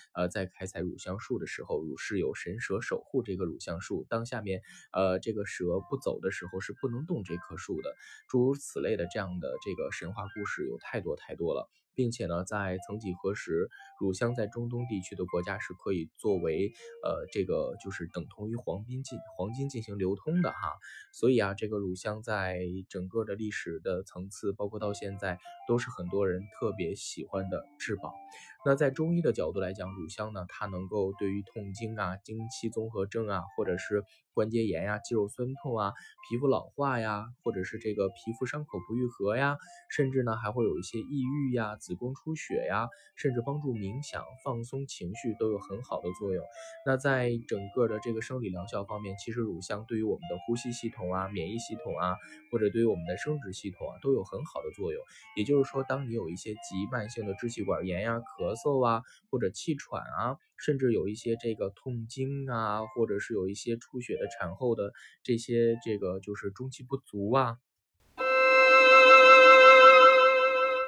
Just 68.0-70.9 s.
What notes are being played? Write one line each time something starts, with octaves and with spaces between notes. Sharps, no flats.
C5 E6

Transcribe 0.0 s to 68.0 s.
呃在开采乳香树的时候，乳是有神蛇守护这个乳香树，当下面呃这个蛇不走的时候是不能动这棵树的。诸如此类的这样的这个神话故事有太多太多了。并且呢，在曾几何时，乳香在中东地区的国家是可以作为呃这个就是等同于黄金进黄金进行流通的哈。所以啊，这个乳香在整个的历史的层次，包括到现在，都是很多人特别喜欢的至宝。那在中医的角度来讲，乳香呢，它能够对于痛经啊、经期综合症啊，或者是关节炎呀、肌肉酸痛啊、皮肤老化呀，或者是这个皮肤伤口不愈合呀，甚至呢还会有一些抑郁呀。子宫出血呀，甚至帮助冥想、放松情绪都有很好的作用。那在整个的这个生理疗效方面，其实乳香对于我们的呼吸系统啊、免疫系统啊，或者对于我们的生殖系统啊，都有很好的作用。也就是说，当你有一些急慢性的支气管炎呀、咳嗽啊，或者气喘啊，甚至有一些这个痛经啊，或者是有一些出血的产后的这些这个就是中气不足啊。